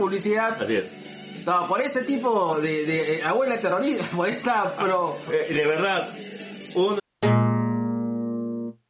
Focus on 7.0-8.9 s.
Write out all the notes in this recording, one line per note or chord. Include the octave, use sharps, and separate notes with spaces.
A#2 G#3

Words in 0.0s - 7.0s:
publicidad, Así es. no, por este tipo de, de, eh, abuela terrorista, por esta pro... Eh, de verdad, un